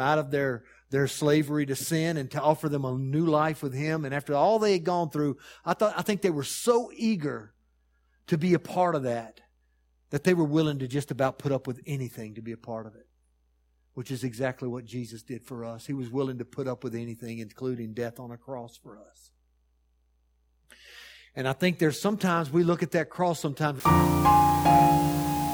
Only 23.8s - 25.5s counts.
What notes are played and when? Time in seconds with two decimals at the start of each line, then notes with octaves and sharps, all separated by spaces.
23.85 F2 D3 F3 A#5 D6
24.25 G#5 C6
24.65 D#2 D3 F3 F5 G#5